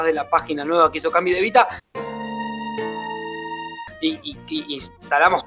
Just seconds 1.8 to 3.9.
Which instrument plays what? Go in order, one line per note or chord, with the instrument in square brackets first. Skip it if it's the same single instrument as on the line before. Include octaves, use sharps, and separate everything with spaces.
[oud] D2 A#3 C4 [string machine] A#5
[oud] E2 A4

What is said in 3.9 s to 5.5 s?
y, instalamos